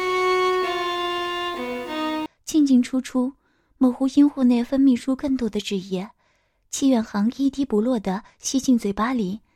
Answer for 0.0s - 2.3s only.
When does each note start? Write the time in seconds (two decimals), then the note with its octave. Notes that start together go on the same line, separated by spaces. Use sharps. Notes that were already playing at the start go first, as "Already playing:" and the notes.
Already playing: F#4
0.64 F4
1.57 B3
1.87 D#4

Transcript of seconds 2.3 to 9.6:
进进出出，模糊阴户内分泌出更多的汁液。戚远航一滴不落的吸进嘴巴里，